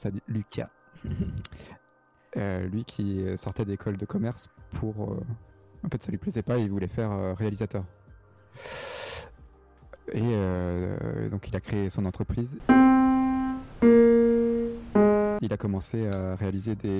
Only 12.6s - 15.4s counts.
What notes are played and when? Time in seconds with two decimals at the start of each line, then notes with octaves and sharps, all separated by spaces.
12.69 C4
13.82 A#3
14.95 G#3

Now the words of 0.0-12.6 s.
à Lucas Euh, lui qui sortait d'école de commerce pour euh, en fait ça lui plaisait pas il voulait faire euh, réalisateur et donc il a créé son entreprise